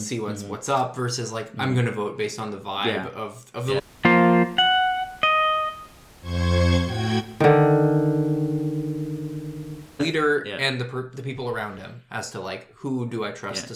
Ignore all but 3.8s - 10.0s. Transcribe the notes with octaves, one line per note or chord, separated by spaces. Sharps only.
F3 A#3 F4 C5
F#5
D#5
F2 C5 C#6 G#6
A2 F#4 G5 G#6
D3 D#3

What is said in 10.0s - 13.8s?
leader Yeah. and the per, the people around him as to like who do I trust to